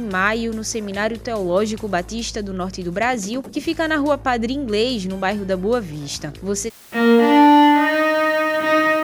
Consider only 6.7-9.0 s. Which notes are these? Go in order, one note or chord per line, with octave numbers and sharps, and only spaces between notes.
A#3
D4
D#4
D#4